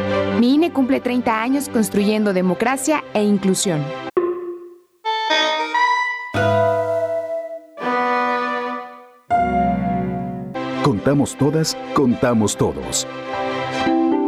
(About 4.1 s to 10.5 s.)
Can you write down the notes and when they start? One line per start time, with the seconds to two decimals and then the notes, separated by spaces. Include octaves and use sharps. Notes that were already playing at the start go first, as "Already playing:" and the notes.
4.17 F4
5.05 A4
5.30 D#4
5.59 A#4
5.75 B5
6.34 G#2 D#4 B4 E5 F5 F6
7.79 B3 D5
9.31 C#2 B2 F#3 F5